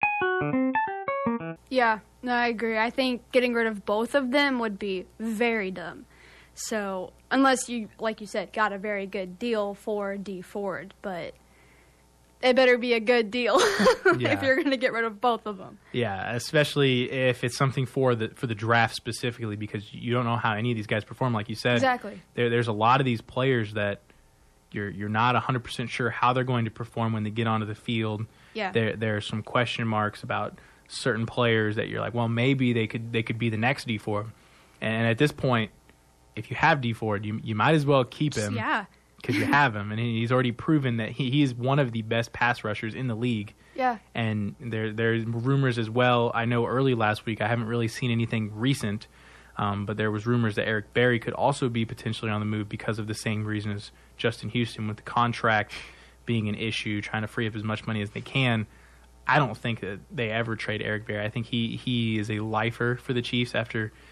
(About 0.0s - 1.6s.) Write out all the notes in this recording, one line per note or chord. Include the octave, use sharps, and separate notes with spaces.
G#5
F#4
D3
C4
A5
G4
C#5
A#3
E3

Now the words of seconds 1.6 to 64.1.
Yeah, no, I agree. I think getting rid of both of them would be very dumb. So, unless you, like you said, got a very good deal for Dee Ford, but it better be a good deal Yeah. if you're going to get rid of both of them. Yeah, especially if it's something for the for the draft specifically, because you don't know how any of these guys perform. Like you said, Exactly. There, there's a lot of these players that you're you're not 100 percent sure how they're going to perform when they get onto the field. Yeah. there there are some question marks about certain players that you're like, well, maybe they could they could be the next Dee Ford. And at this point, if you have Dee Ford, you you might as well keep him. Yeah. Because you have him, and he's already proven that he, he is one of the best pass rushers in the league Yeah. and there there's rumors as well. I know early last week I haven't really seen anything recent, um, but there was rumors that Eric Berry could also be potentially on the move because of the same reason as Justin Houston with the contract being an issue, trying to free up as much money as they can. I don't think that they ever trade Eric Berry. I think he he is a lifer for the Chiefs after